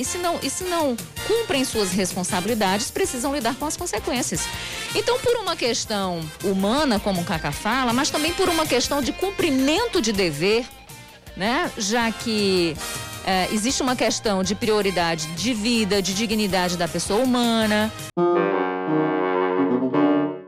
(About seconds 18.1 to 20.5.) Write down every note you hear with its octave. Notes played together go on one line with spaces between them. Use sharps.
F3
G2
F#2
D#3
C#3
B2
C3
F#2 D3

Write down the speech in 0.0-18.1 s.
e se não, e se não cumprem suas responsabilidades, precisam lidar com as consequências. Então, por uma questão humana, como o Cacá fala, mas também por uma questão de cumprimento de dever, né? Já que é, existe uma questão de prioridade de vida, de dignidade da pessoa humana.